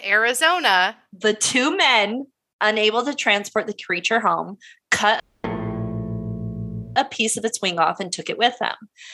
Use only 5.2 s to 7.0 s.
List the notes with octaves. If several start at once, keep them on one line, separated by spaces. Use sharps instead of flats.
A#1 A2